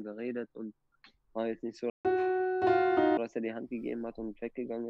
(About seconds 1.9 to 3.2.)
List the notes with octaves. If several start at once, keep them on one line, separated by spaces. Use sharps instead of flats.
F#4
F#4
F4
D#4